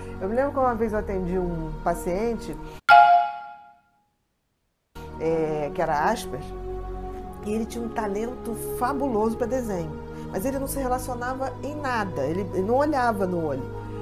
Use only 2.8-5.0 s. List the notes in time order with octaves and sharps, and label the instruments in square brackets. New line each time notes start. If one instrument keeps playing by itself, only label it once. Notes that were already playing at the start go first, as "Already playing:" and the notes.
[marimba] F5 G#5 F6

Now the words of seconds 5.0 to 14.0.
é, que era Asper e ele tinha um talento fabuloso para desenho, mas ele não se relacionava em nada, ele, ele não olhava no olho.